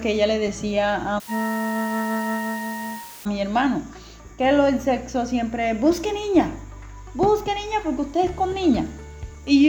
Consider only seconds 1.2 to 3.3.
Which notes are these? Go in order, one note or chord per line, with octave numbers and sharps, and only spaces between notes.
A3 A#5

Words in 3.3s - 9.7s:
mi hermano. Que lo, el sexo siempre, busque niña, busque niña porque usted es con niña. Y,